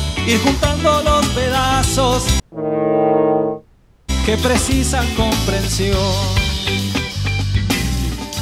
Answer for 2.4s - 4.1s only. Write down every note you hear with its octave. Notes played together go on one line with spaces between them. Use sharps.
A2 D#3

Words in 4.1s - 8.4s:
que precisan comprensión.